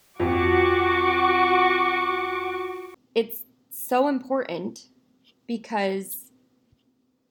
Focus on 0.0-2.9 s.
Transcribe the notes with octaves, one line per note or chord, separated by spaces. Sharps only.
F2 F#4 C#6 D6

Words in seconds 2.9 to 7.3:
it's so important because